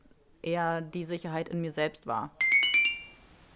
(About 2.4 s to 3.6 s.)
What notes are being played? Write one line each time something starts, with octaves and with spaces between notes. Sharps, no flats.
C7
C#7
F#7
D7
F7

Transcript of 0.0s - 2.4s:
eher die Sicherheit in mir selbst war.